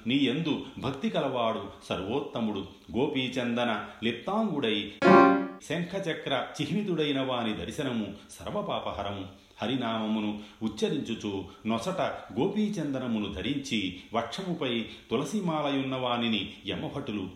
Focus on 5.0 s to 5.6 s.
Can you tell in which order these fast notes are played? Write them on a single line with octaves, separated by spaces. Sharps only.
C#4 F4 G3